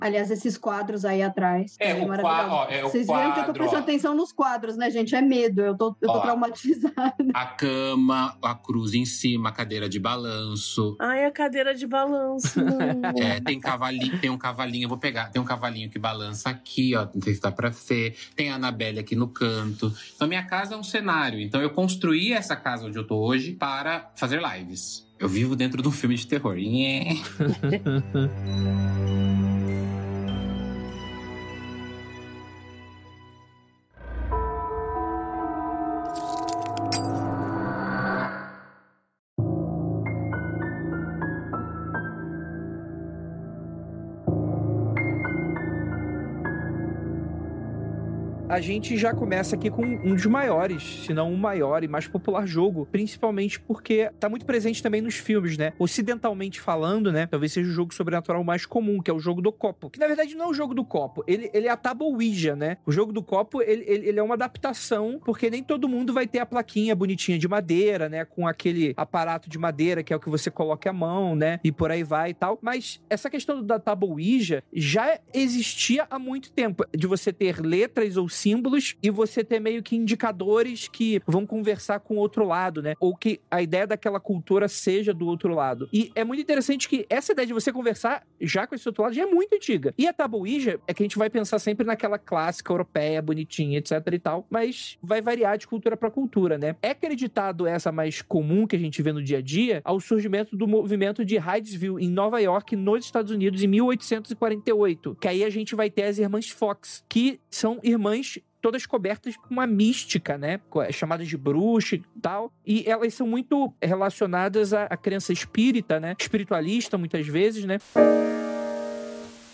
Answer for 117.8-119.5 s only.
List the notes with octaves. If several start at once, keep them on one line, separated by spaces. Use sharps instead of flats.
A#3 D#4 G#4 D5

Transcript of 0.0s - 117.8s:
Aliás, esses quadros aí atrás. É, também o qua- ó, é o Vocês viram que eu tô quadro, prestando ó. atenção nos quadros, né, gente? É medo. Eu tô, eu tô Ó. traumatizada. A cama, a cruz em cima, a cadeira de balanço. Ai, a cadeira de balanço. É, tem cavalinho, tem um cavalinho, eu vou pegar, tem um cavalinho que balança aqui, ó, não sei se dá pra ver. Tem a Anabelle aqui no canto. Então minha casa é um cenário cenário. Então eu construí essa casa onde eu tô hoje para fazer lives. Eu vivo dentro de um filme de terror. Yeah. a gente já começa aqui com um dos maiores, se não o maior e mais popular jogo, principalmente porque tá muito presente também nos filmes, né? Ocidentalmente falando, né? Talvez seja o jogo sobrenatural mais comum, que é o jogo do copo. Que na verdade não é o jogo do copo, ele, ele é a tábua né? O jogo do copo, ele, ele, ele é uma adaptação, porque nem todo mundo vai ter a plaquinha bonitinha de madeira, né? Com aquele aparato de madeira que é o que você coloca a mão, né? E por aí vai e tal. Mas essa questão da tábua já existia há muito tempo, de você ter letras ou símbolos e você ter meio que indicadores que vão conversar com o outro lado, né? Ou que a ideia daquela cultura seja do outro lado. E é muito interessante que essa ideia de você conversar já com esse outro lado já é muito antiga. E a Tabuija é que a gente vai pensar sempre naquela clássica europeia, bonitinha, etc e tal, mas vai variar de cultura para cultura, né? É acreditado essa mais comum que a gente vê no dia a dia ao surgimento do movimento de Hydesville em Nova York, nos Estados Unidos, em 1848. Que aí a gente vai ter as irmãs Fox, que são irmãs todas cobertas com uma mística, né? Chamadas de bruxa e tal. E elas são muito relacionadas à, à crença espírita, né? Espiritualista, muitas vezes, né?